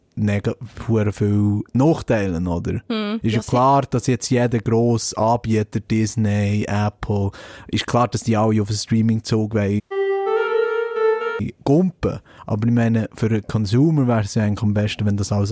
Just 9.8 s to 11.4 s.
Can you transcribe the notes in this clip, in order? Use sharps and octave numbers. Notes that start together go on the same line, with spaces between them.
G4
A4
A#4
A4
A#4
A4
A#4